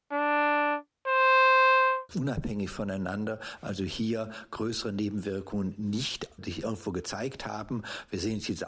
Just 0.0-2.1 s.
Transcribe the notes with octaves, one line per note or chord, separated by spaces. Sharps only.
D4
C5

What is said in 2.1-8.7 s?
unabhängig voneinander, also hier größere Nebenwirkungen nicht sich irgendwo gezeigt haben. Wir sehen es jetzt